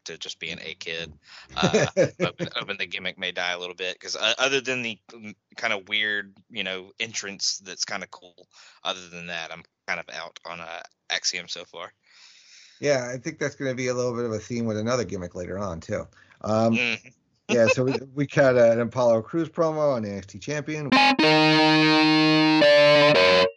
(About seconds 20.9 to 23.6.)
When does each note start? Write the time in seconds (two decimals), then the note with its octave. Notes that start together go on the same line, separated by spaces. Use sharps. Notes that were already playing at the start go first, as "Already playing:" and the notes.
20.92 C4 G#5
21.19 D#4 A#4
22.62 D3 D5
23.15 A#4 C#5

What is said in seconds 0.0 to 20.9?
to just being a kid. Uh, the gimmick may die a little bit because uh, other than the kind of weird, you know, entrance that's kind of cool. Other than that, I'm kind of out on uh, Axiom so far. Yeah, I think that's going to be a little bit of a theme with another gimmick later on too. Um, mm. yeah, so we, we cut an Apollo Crews promo on NXT Champion.